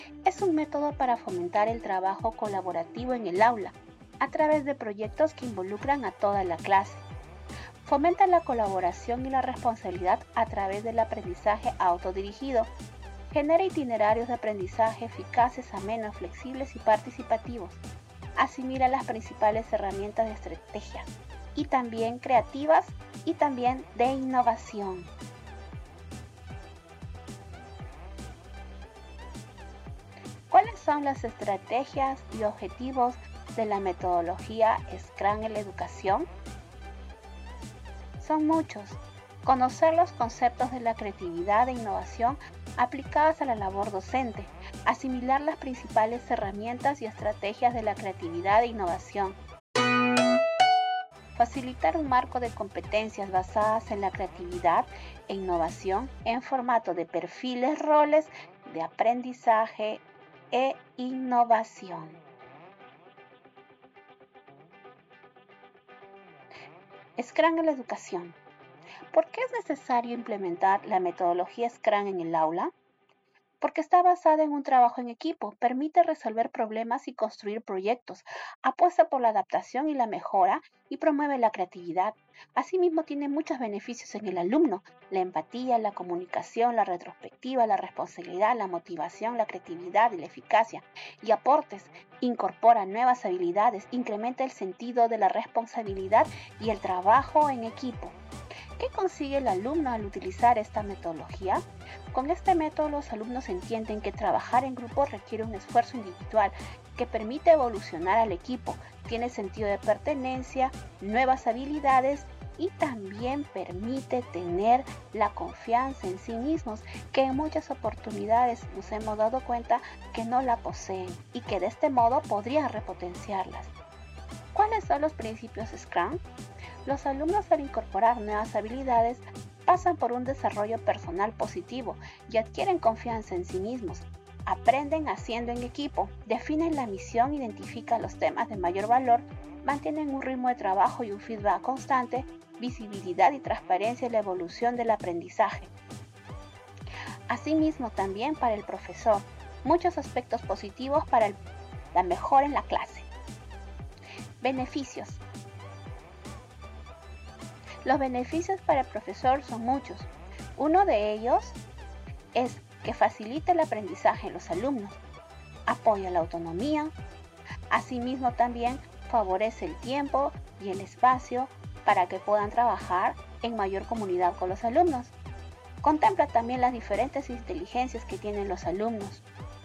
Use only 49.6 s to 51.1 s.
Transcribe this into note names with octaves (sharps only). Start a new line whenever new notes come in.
B2 B3 B4
E5
F#5